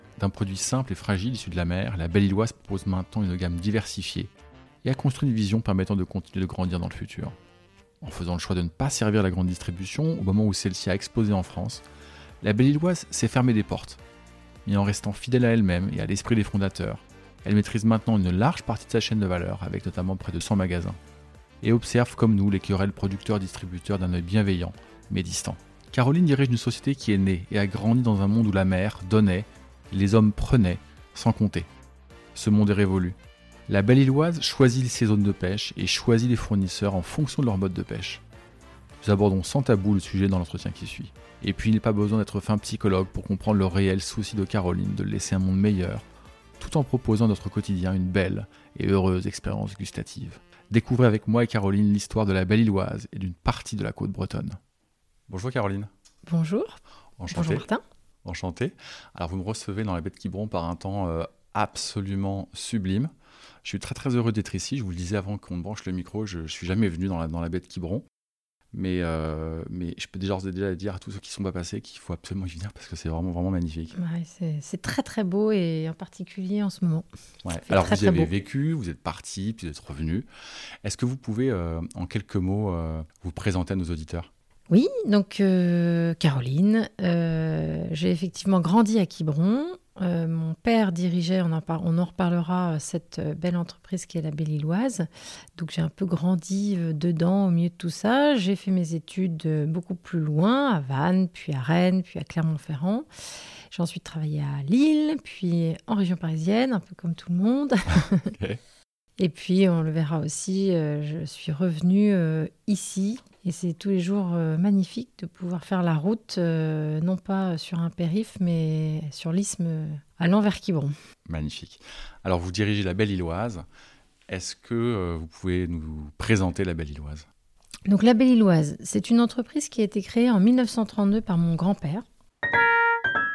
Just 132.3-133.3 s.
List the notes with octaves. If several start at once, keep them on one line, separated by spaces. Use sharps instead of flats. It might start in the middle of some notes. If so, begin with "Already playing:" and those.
A#6
A#4 G#6 B6
G6
E6 G#6